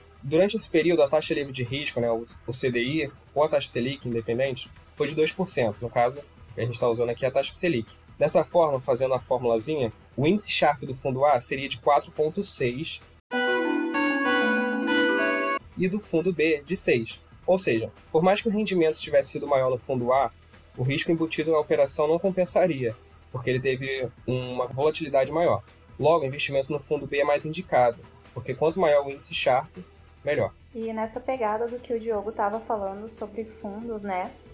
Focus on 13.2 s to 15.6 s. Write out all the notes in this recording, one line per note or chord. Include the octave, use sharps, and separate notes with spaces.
B3 B4
F#4
E4
D4
E4
D4 C#5
C#4
B3 B4
A3
B3
C#4
E4
D4 B4
E4
G4
C#5 E5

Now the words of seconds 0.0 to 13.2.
Durante esse período, a taxa livre de risco, né, o CDI, ou a taxa Selic independente, foi de 2%. No caso, a gente está usando aqui a taxa Selic. Dessa forma, fazendo a formulazinha, o índice Sharp do fundo A seria de 4,6